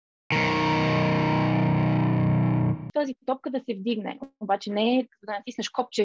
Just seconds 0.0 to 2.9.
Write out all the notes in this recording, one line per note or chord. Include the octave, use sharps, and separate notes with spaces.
B1 D#3